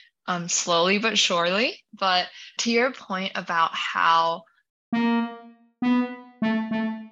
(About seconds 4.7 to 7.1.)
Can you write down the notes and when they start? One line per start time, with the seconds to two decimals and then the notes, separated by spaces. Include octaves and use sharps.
4.93 A#3
5.82 B3
6.42 A3
6.71 A3